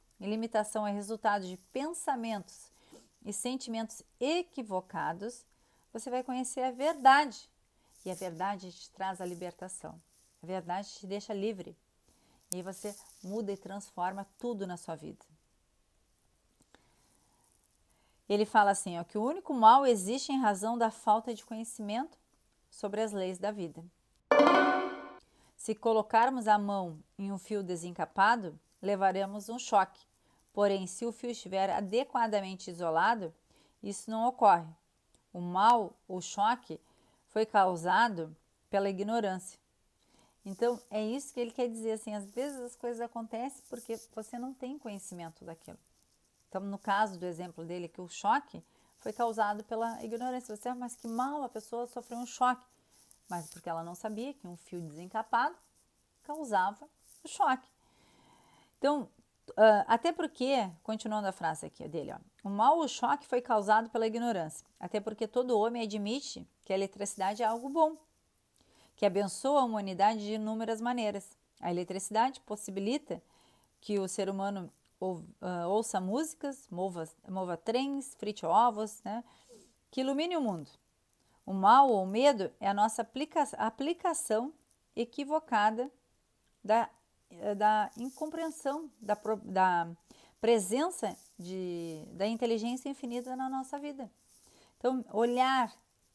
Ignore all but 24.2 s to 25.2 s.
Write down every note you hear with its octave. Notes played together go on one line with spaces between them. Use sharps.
D5
D4
F4
F#4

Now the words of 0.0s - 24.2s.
e limitação é resultado de pensamentos e sentimentos equivocados, você vai conhecer a verdade. E a verdade te traz a libertação. A verdade te deixa livre. E você muda e transforma tudo na sua vida. Ele fala assim, ó, que o único mal existe em razão da falta de conhecimento sobre as leis da vida.